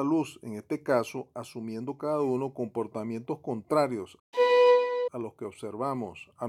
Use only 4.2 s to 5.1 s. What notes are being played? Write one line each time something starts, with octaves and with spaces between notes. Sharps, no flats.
B4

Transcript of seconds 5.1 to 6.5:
a los que observamos a